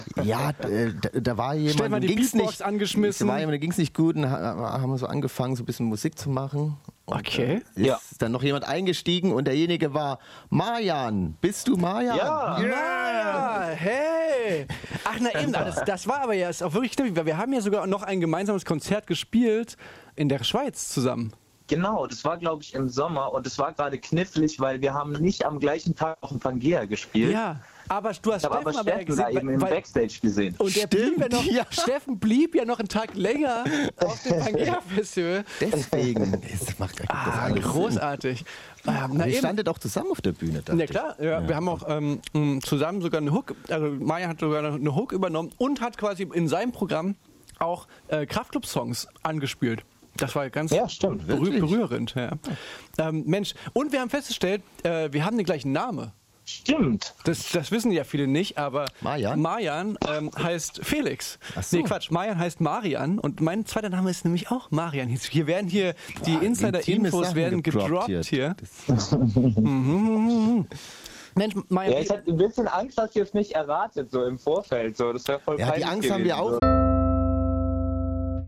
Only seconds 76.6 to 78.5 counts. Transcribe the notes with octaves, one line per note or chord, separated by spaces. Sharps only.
B1 F2 C4 C5 E5 E6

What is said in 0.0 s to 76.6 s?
Ja, äh, da, da war jemand, Stefan, die dem ging's Beatbox nicht, angeschmissen. Da war jemand, dem ging's nicht gut und ha- haben wir so angefangen, so ein bisschen Musik zu machen. Und, Okay. Äh, ist Ja. dann noch jemand eingestiegen und derjenige war Marjan. Bist du Marjan? Ja. Ja, hey! Ach, na eben, das, das war aber ja ist auch wirklich knifflig, weil wir haben ja sogar noch ein gemeinsames Konzert gespielt in der Schweiz zusammen. Genau, das war glaube ich im Sommer und es war gerade knifflig, weil wir haben nicht am gleichen Tag auf dem Pangea gespielt. Ja, aber du hast Ich habe aber Steffen aber ja Steffen da gesehen, eben im Backstage gesehen. und der blieb ja Stimmt, noch, ja. Steffen blieb ja noch einen Tag länger auf dem Pangea-Festival. Deswegen. Das macht das Ah, Sinn. großartig. Ähm, na Ihr standet auch zusammen auf der Bühne. Ja ich. klar, ja, wir haben auch ähm, zusammen sogar eine Hook, also Maya hat sogar eine Hook übernommen und hat quasi in seinem Programm auch äh, Kraftclub-Songs angespielt. Das war ganz Ja, stimmt. berühr berührend. Ja. Ähm, Mensch, und wir haben festgestellt, äh, wir haben den gleichen Namen. Stimmt. Das, das wissen ja viele nicht, aber Marjan? Marjan ähm, heißt Felix. Ach so. Nee, Quatsch, Marjan heißt Marian und mein zweiter Name ist nämlich auch Marian. Hier- Hier werden hier, die Intime Insider-Infos werden gedroppt jetzt. hier. Mensch, Marian, Ja, ich hatte ein bisschen Angst, dass ihr es nicht erratet, so im Vorfeld. So. Das wäre voll Ja, die peinlich Angst haben wir gewesen, auch so.